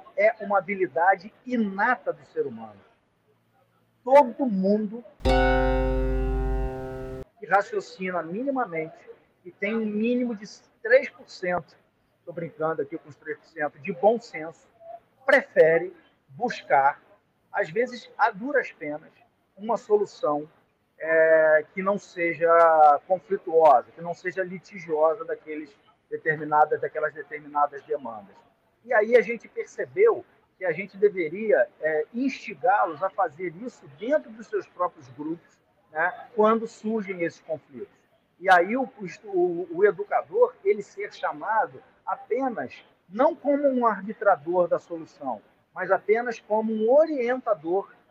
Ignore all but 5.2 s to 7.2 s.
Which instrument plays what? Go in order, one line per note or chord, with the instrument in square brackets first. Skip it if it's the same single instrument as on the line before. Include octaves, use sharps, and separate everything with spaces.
[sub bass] G1 [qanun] C3 F#5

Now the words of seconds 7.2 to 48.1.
que raciocina minimamente e tem um mínimo de 3%, estou brincando aqui com os 3%, de bom senso, prefere buscar, às vezes a duras penas, uma solução é, que não seja conflituosa, que não seja litigiosa daqueles determinadas, daquelas determinadas demandas. E aí a gente percebeu que a gente deveria é, instigá-los a fazer isso dentro dos seus próprios grupos, né, quando surgem esses conflitos. E aí o, o, o educador ele ser chamado apenas não como um arbitrador da solução, mas apenas como um orientador